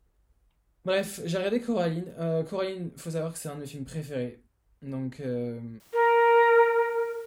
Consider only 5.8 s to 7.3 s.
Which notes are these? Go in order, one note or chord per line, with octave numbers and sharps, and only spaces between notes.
A#4